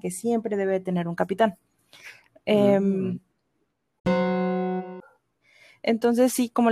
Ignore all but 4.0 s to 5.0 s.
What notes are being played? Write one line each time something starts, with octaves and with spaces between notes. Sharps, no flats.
F#3 F#4 C5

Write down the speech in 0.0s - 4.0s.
que siempre debe tener un capitán. Mm.